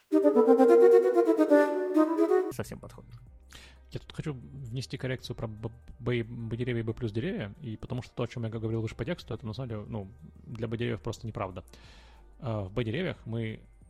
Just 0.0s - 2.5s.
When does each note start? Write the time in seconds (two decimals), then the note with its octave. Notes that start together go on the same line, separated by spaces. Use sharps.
0.11 D#4 G4
0.23 D4 G#4
0.34 B3 A4
0.46 C4 A#4
0.57 C4 A#4
0.69 F4
0.81 F#4
0.92 F#4
1.03 F#4 B4
1.14 F4 A#4
1.26 E4 A4
1.37 D#4 G#4
1.49 D4 G4
1.65 G4
1.71 F#4
1.95 D#4 F4
2.06 E4
2.17 E4 G#4
2.28 F#4 G#4